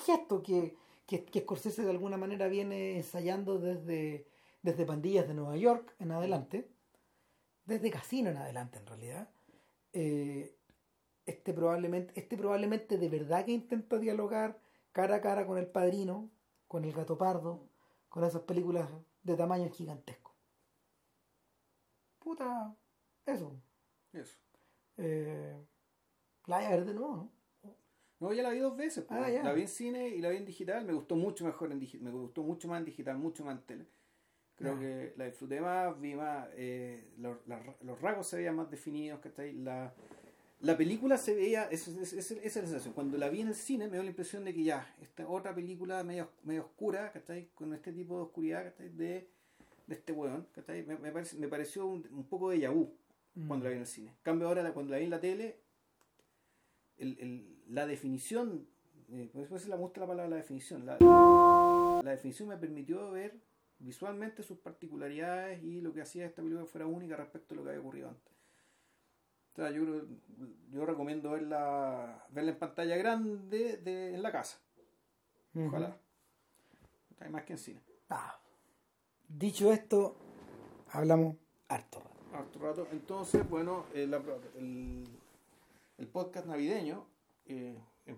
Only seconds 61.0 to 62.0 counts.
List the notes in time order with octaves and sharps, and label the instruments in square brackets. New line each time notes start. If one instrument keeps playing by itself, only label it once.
[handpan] F4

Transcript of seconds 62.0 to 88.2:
la definición me permitió ver visualmente sus particularidades y lo que hacía esta película fuera única respecto a lo que había ocurrido antes. O sea, yo, yo recomiendo verla, verla en pantalla grande de, en la casa. Ojalá. Hay más que en cine. Ah. Dicho esto, hablamos harto rato. harto rato. Entonces, bueno, eh, la- el, el podcast navideño, eh, en